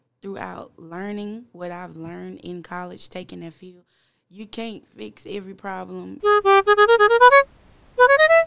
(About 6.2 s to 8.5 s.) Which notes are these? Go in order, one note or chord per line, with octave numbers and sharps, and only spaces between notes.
G#4
G4
G#4
G#4
A#4
G#4
A#4
B4
C#5
B4
C#5
D#5
E5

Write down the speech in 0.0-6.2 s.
throughout learning what I've learned in college, taking that field, you can't fix every problem.